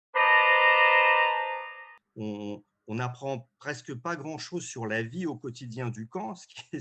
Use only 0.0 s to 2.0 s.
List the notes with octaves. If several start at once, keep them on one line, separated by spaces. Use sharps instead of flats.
B4 C5 D5 D#5 A5 A#5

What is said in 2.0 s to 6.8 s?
on, on n'apprend presque pas grand-chose sur la vie au quotidien du camp, ce qui,